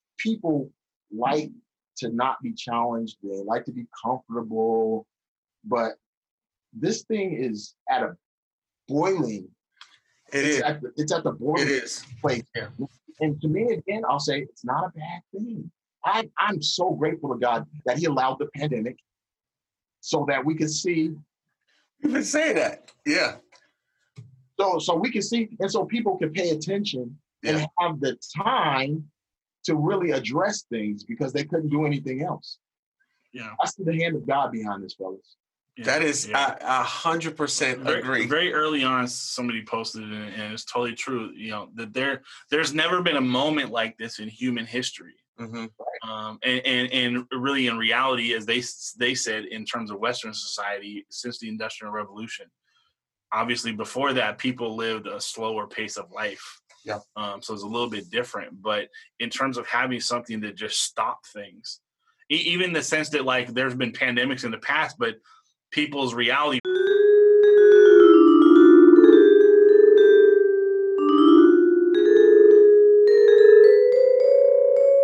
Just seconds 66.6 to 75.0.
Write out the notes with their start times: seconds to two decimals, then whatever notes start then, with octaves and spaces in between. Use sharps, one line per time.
66.65 F#4
66.75 G4
66.87 G#4
67.43 G#4
67.57 F#4
67.72 F#4
67.86 F4
68.00 E4
68.14 D4
68.28 D#4
68.42 F4
68.56 F#4
68.96 A4
69.04 G#4
69.13 G4
69.41 G#4
69.69 A4
69.98 G4
70.98 D4
71.09 D#4
71.18 E4
71.28 F4
71.38 F#4
71.95 G#4
72.05 A4
72.17 G#4
72.51 G#4
73.08 A#4
73.17 A4
73.28 G#4
73.38 A4
73.64 B4
73.92 C5
74.20 C#5
74.77 C#5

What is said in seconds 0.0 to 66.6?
people like to not be challenged. They like to be comfortable, but this thing is at a boiling. It it's is. At the, it's at the boiling It is. place. Yeah. And to me, again, I'll say it's not a bad thing. I, I'm so grateful to God that He allowed the pandemic so that we could see, You can say that. Yeah. so so we can see, and so people can pay attention Yeah. and have the time to really address things because they couldn't do anything else. Yeah. I see the hand of God behind this, fellas. Yeah, That is yeah. a a hundred percent very, agree. very early on somebody posted it and, it's totally true you know that there there's never been a moment like this in human history hmm um, and, and and really in reality as they they said in terms of western society since the industrial revolution obviously before that people lived a slower pace of life Yeah. um, so it's a little bit different but in terms of having something that just stopped things even the sense that like there's been pandemics in the past but people's reality